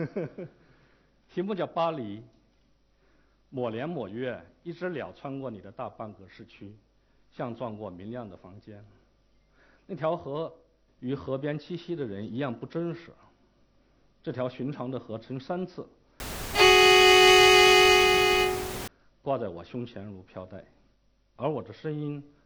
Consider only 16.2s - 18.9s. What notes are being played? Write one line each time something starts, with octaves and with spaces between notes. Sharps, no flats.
F#4 G#4